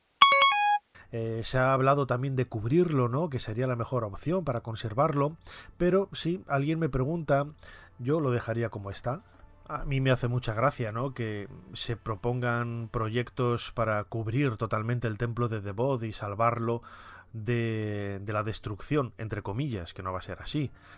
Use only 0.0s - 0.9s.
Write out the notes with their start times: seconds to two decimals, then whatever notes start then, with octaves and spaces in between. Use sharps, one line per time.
0.22 C#6
0.32 C#5
0.42 C#6
0.52 G#5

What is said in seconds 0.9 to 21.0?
eh, se ha hablado también de cubrirlo, ¿no? que sería la mejor opción para conservarlo, pero si alguien me pregunta, yo lo dejaría como está a mí me hace mucha gracia, ¿no? Que se propongan proyectos para cubrir totalmente el templo de Debod y salvarlo de, de la destrucción, entre comillas, que no va a ser así,